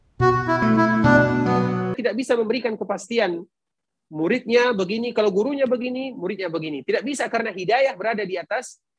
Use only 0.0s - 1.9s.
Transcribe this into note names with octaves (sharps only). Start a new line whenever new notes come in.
B2 F#4
E4
A3
E4
B2 D4
F#3 B3